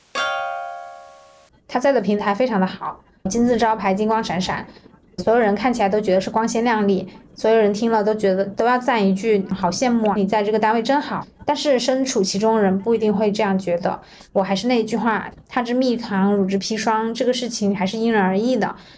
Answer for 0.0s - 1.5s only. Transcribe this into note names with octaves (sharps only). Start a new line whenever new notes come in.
C#5 D#5 F5 G5